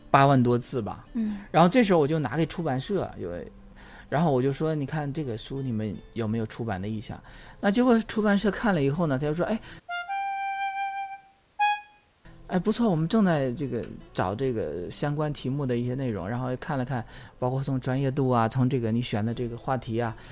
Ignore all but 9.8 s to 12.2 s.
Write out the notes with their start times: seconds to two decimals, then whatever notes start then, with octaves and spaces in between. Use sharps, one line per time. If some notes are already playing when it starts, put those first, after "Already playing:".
9.88 F5
10.08 G5
11.59 G#5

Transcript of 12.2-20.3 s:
哎不错，我们正在这个找这个相关题目的一些内容，然后看了看，包括从专业度啊，从这个你选的这个话题啊，